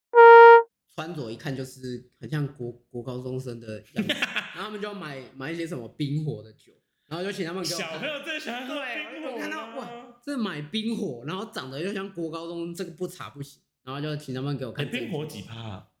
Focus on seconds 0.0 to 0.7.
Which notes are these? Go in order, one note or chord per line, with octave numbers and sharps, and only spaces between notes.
A#4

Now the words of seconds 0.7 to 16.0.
穿着一看就是很像国国高中生的样子，然后他们就要买买一些什么冰火的酒，然后就请他们给我看小朋友最喜欢喝对冰火我看到啊哇，这买冰火，然后长得又像国高中，这个不查不行，然后就请他们给我哎，看冰火几趴啊？